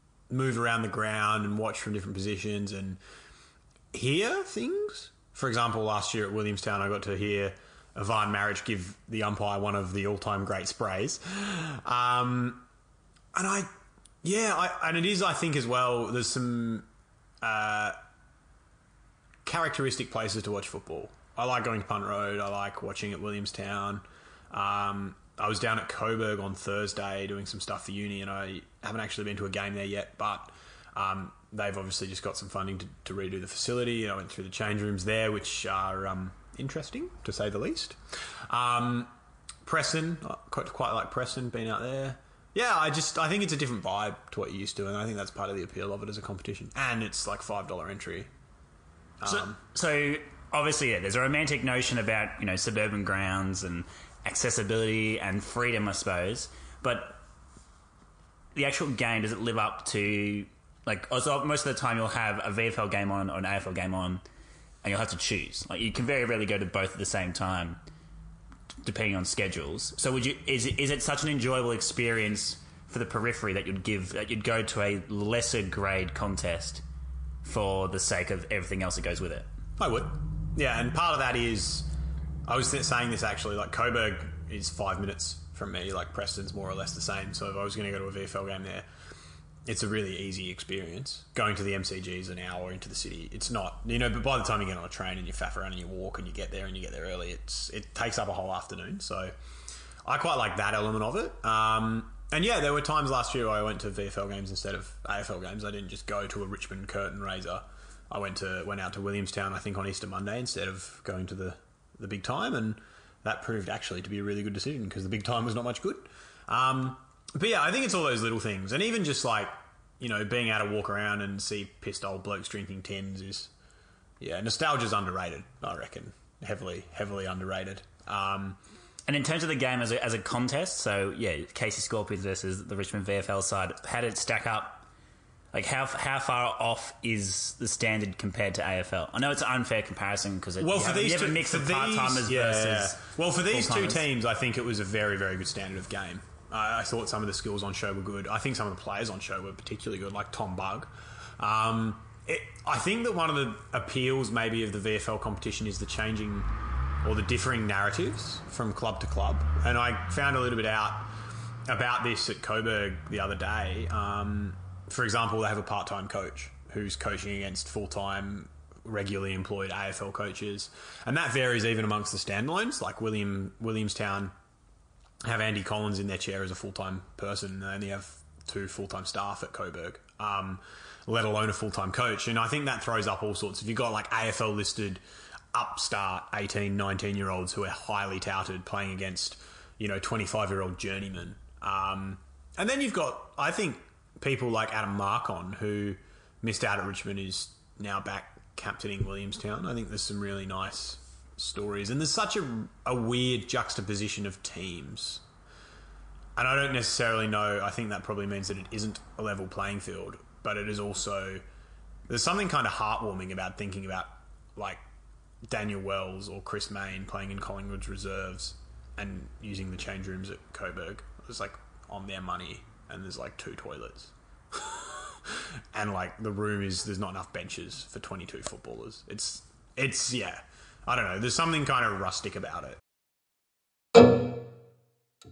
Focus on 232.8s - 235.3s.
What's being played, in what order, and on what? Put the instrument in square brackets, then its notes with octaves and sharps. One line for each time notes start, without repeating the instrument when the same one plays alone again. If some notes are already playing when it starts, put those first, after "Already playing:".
[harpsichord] G#2 B2 F#3 A#3